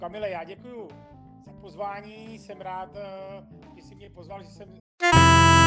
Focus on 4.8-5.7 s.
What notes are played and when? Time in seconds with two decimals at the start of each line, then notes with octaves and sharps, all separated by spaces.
5.03 F4
5.12 F2 C3 D#3 E4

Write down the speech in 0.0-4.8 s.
Kamile, já děkuji za pozvání, jsem rád, eh, že jsi mě pozval, že jsem